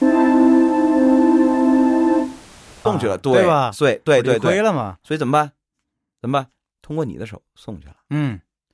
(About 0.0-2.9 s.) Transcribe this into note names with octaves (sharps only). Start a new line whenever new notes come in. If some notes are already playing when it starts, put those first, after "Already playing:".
C4 D#4 E4 C5 A5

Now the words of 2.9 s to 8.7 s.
送去了，对吧？所以对对我就亏对，了嘛。所以怎么办？怎么办？通过你的手送去了，嗯